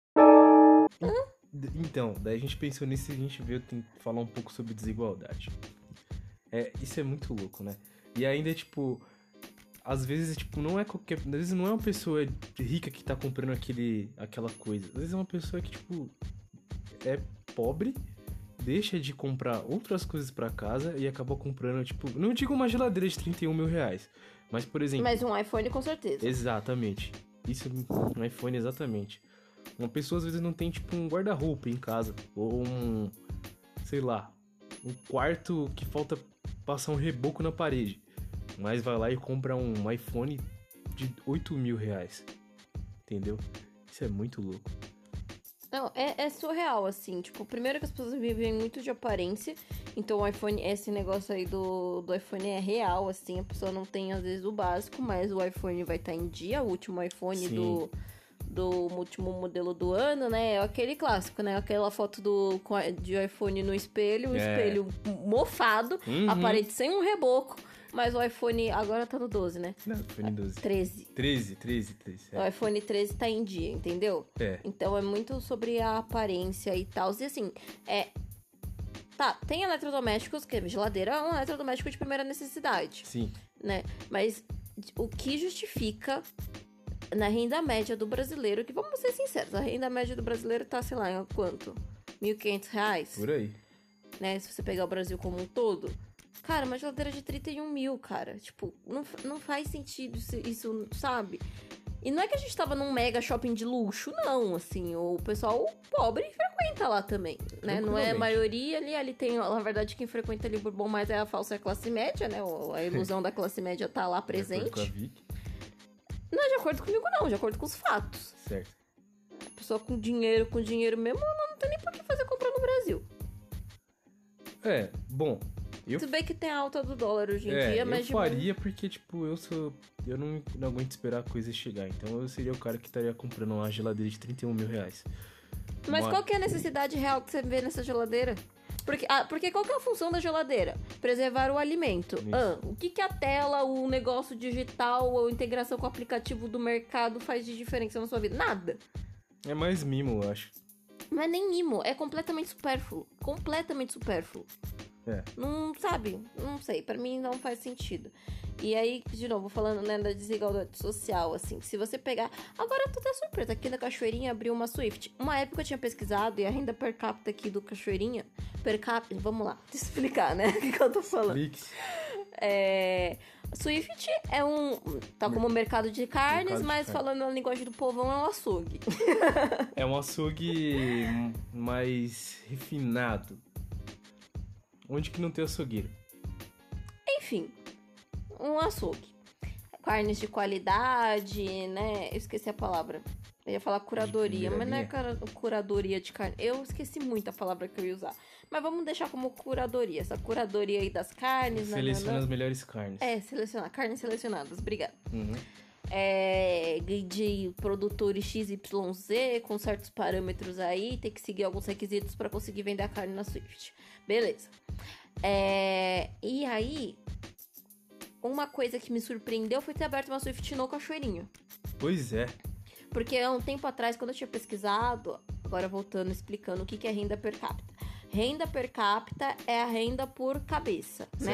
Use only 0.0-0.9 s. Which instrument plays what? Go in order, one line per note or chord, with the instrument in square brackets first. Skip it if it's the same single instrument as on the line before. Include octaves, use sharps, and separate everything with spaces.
[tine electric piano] D#4 A4 D5 G#5